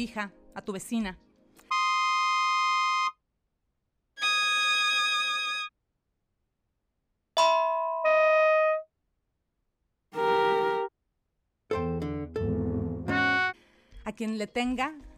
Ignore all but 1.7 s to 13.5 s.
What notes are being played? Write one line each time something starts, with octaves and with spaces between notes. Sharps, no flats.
C6 D#6
D#6 G#6
E5 B5 C6
D#5
G4 A#4
E2 A4 C5 G5
D3
G#1 E2 A4
G#2 C#4 F#4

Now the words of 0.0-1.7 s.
hija, a tu vecina,